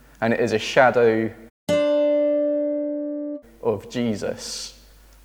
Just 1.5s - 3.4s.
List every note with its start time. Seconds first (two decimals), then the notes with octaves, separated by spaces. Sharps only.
1.69 D4 C5